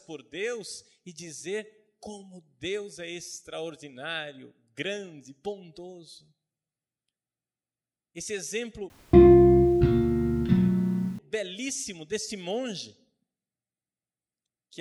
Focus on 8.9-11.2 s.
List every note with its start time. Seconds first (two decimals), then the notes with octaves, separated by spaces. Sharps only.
9.13 C2 F4
9.81 D2 B2 A#3
10.49 B2 F#3 A3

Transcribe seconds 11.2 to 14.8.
belíssimo desse monge, que